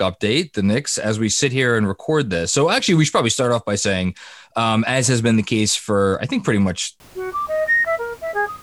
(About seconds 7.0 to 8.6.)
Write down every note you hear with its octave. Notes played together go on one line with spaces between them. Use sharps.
F#4
D6
D#5
A#6
E5
A#4
E5
G#4
D#6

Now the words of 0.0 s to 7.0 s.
update: the Knicks, as we sit here and record this. So actually, we should probably start off by saying, um, as has been the case for I think pretty much